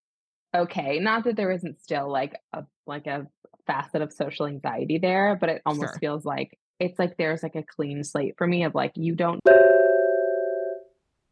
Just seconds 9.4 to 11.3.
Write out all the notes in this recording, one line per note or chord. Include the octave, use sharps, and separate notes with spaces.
F#4 G4 C5 C#5 E5 G6